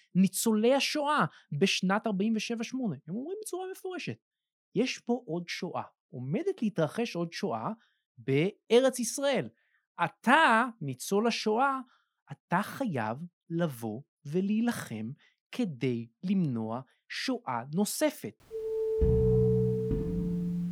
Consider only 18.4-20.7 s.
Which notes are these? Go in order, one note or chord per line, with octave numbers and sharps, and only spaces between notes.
A4
B2 F#3
F3 D4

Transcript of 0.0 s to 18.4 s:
ניצולי השואה בשנת 47-8. הם אומרים בצורה מפורשת, יש פה עוד שואה, עומדת להתרחש עוד שואה בארץ ישראל. אתה, ניצול השואה, אתה חייב לבוא ולהילחם כדי למנוע שואה נוספת,